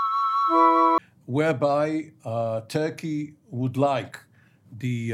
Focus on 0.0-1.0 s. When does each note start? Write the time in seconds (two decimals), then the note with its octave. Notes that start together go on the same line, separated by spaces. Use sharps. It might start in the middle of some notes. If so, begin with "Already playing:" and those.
Already playing: C#6 E6
0.48 E4 B4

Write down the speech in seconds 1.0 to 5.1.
whereby uh, Turkey would like the